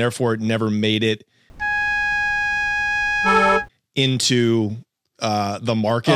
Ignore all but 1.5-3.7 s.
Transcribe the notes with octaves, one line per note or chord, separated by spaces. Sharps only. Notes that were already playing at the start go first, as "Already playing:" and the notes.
G#5
G3 A4